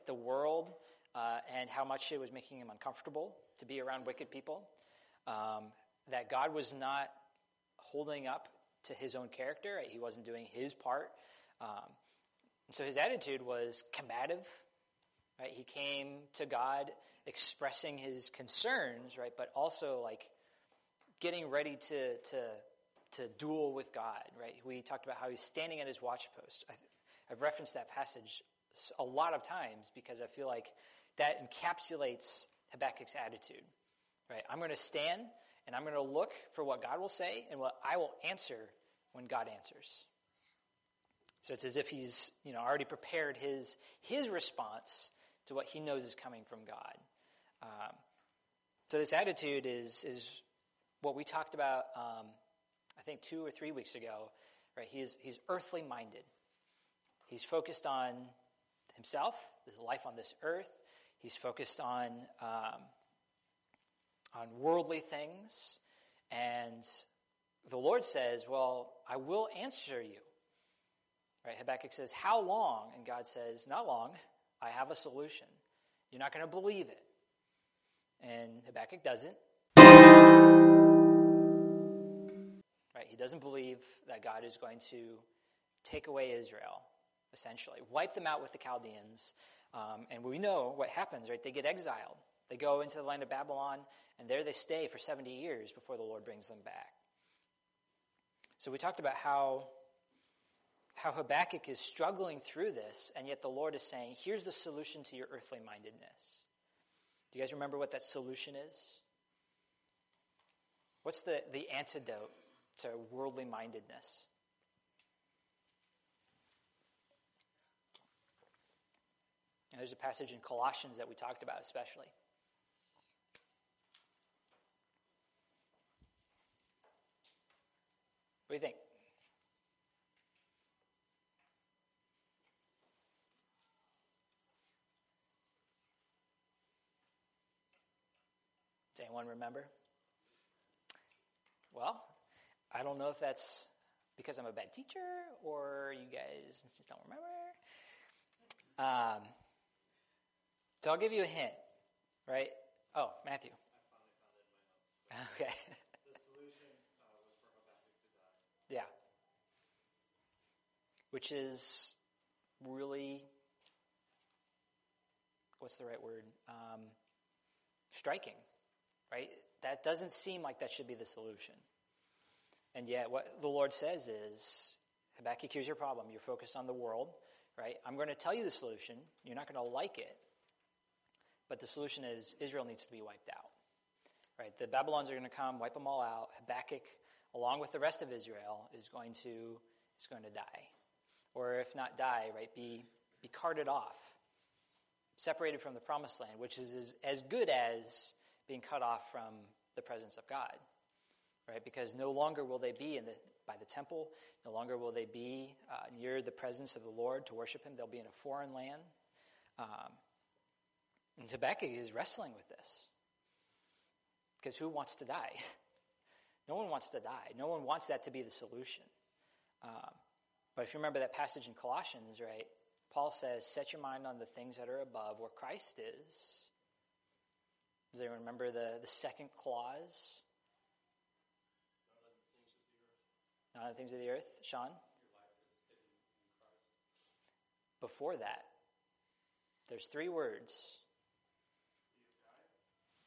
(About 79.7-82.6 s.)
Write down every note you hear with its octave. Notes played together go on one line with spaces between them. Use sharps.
E3 G3 D#4 C5 D#5